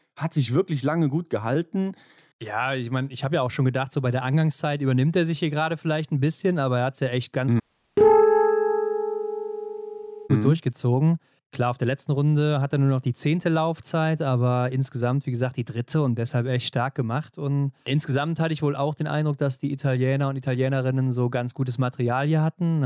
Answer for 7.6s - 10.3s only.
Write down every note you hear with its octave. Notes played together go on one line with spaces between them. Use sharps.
G#4 A4